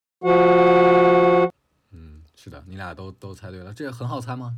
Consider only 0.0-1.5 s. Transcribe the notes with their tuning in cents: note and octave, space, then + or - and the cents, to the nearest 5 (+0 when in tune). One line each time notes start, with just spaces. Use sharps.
F3 +0 F#4 -5 F#5 -30